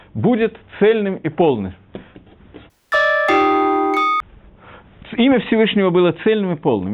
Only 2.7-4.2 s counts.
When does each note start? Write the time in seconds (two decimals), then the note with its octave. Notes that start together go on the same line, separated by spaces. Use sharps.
2.92 D5 D#5 D6 E6 A6
3.28 D#4 F4 G4 G5 D#6 C7
3.94 D#6 C#7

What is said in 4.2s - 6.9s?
Имя Всевышнего было цельным и полным.